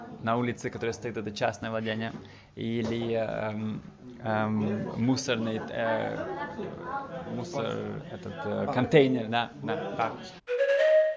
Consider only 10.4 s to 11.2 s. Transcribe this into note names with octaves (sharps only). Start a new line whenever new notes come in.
B4
C#5
C#5
D#5